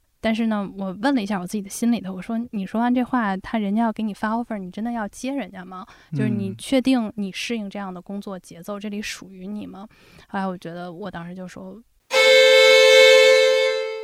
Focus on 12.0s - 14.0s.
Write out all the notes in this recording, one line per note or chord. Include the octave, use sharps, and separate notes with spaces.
A4 C5